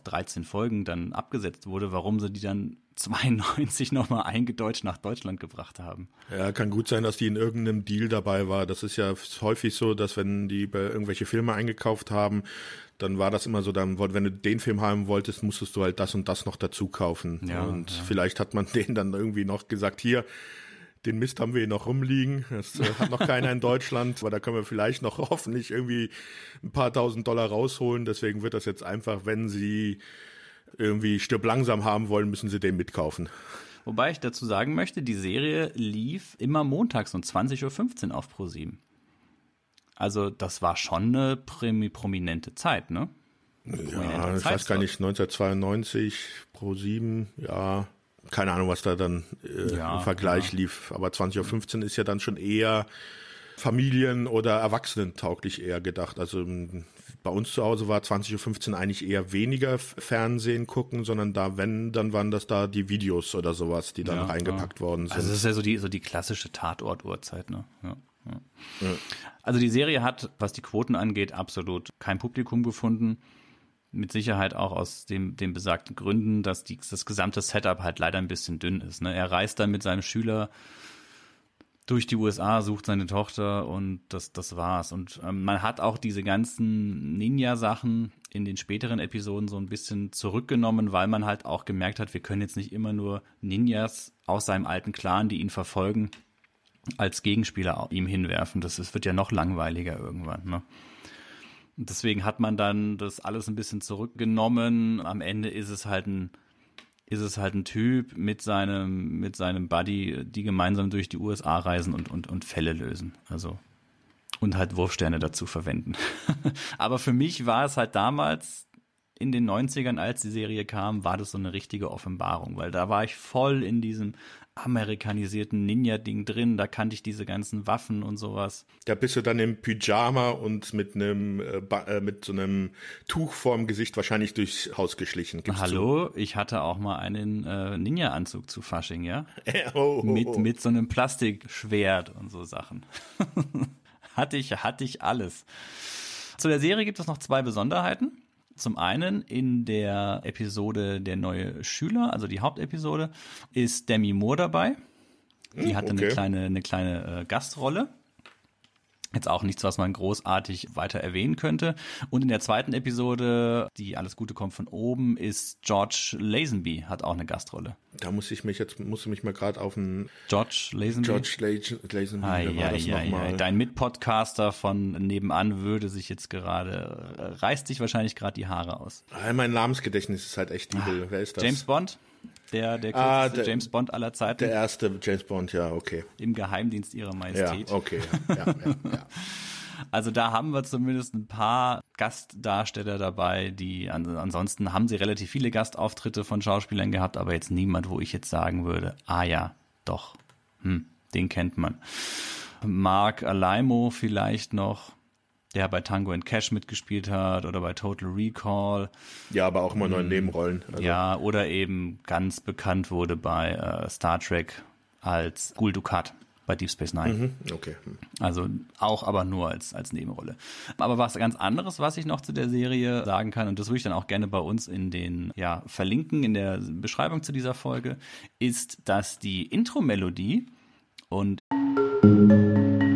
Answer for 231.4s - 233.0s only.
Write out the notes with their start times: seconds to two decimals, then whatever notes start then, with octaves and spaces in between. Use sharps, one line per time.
231.51 C#4
231.77 G#4
232.03 G#2 G#4
232.30 C#5
232.56 C#4
232.81 C#4